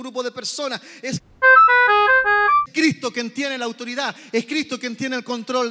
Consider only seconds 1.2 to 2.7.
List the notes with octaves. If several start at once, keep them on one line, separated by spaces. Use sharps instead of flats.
C5
E6
B4
G#4
C5
G#4
D6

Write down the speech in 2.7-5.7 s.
Cristo quien tiene la autoridad. Es Cristo quien tiene el control